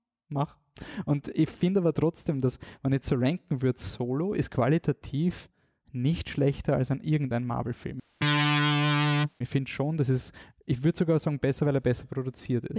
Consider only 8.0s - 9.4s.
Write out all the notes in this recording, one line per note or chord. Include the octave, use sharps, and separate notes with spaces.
D3